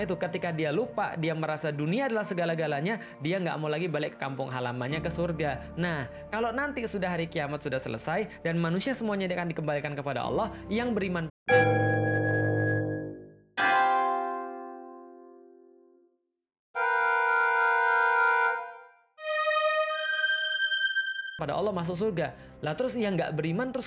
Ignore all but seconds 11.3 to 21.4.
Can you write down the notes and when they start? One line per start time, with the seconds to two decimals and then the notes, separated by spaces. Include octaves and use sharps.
11.49 G#1 A2 B4 G5 G#6 D7
13.57 C4 F4 G4 G#5 B5
16.75 A#4 B4 F5 G5
19.16 D#5
19.88 G6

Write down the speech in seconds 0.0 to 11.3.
itu. Ketika dia lupa, dia merasa dunia adalah segala-galanya. Dia nggak mau lagi balik ke kampung halamannya ke surga. Nah, kalau nanti sudah hari kiamat sudah selesai dan manusia semuanya akan dikembalikan kepada Allah. Yang beriman